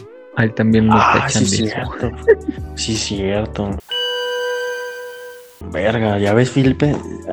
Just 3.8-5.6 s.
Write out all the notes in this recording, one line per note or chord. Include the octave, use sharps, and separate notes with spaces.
B4 G6 F#7